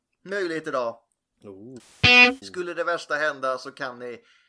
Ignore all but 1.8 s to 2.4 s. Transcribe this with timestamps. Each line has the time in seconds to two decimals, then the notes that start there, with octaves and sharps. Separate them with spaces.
2.05 B3